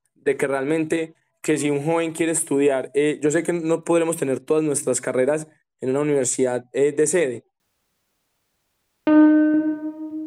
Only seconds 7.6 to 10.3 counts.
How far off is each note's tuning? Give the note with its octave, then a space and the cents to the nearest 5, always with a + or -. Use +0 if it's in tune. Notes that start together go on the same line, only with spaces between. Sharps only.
D#4 -30
D#4 +0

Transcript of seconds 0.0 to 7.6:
De que realmente, que si un joven quiere estudiar, yo sé que no podremos tener todas nuestras carreras en una universidad de sede,